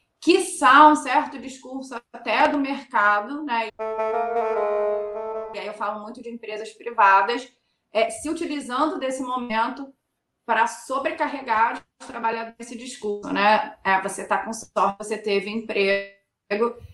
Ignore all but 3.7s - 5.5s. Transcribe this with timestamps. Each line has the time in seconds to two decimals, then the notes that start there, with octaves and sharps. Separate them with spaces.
3.79 A3
3.98 A3
4.13 A#3
4.35 A#3
4.42 A3
4.56 G#3
5.15 A3
5.34 A3